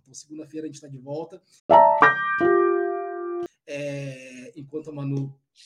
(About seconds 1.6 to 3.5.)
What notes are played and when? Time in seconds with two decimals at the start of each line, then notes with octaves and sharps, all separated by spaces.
1.69 D5 E5 A5 A#5
2.02 D6 G6 A#6
2.41 F4 G4